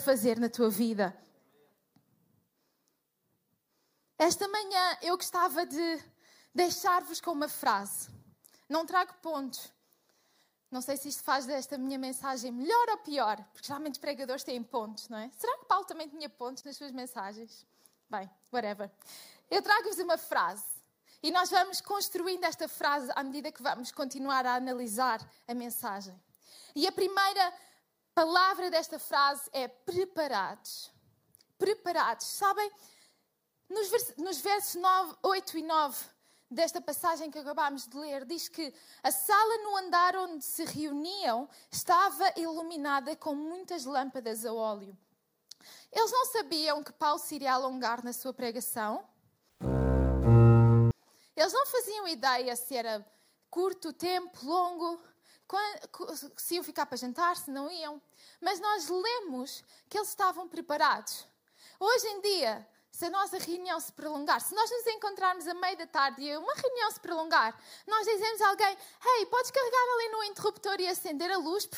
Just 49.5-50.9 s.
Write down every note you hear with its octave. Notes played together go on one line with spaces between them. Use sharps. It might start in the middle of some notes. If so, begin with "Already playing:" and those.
C2
A#2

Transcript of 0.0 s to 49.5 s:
fazer na tua vida. Esta manhã eu gostava de deixar-vos com uma frase. Não trago pontos, não sei se isto faz desta minha mensagem melhor ou pior, porque geralmente os pregadores têm pontos, não é? Será que Paulo também tinha pontos nas suas mensagens? Bem, whatever. Eu trago-vos uma frase e nós vamos construindo esta frase à medida que vamos continuar a analisar a mensagem. E a primeira palavra desta frase é preparados. Preparados. Sabem, nos, versos 9, 8 e 9 desta passagem que acabámos de ler, diz que a sala no andar onde se reuniam estava iluminada com muitas lâmpadas a óleo. Eles não sabiam que Paulo se iria alongar na sua pregação.